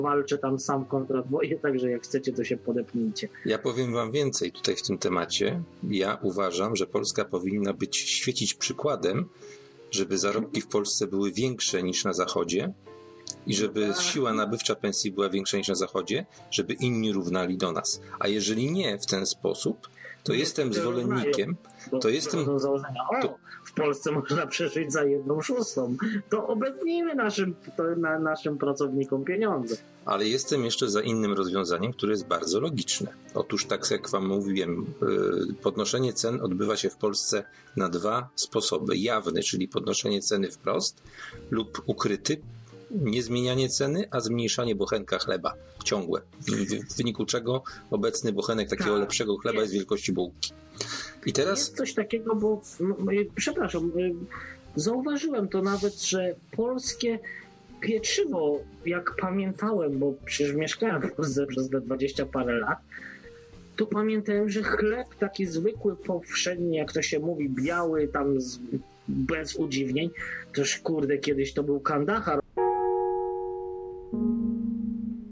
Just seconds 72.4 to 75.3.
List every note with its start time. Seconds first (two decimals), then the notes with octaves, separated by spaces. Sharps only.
72.57 F#4 A#4 G#5
74.13 C#2 G#3 A#3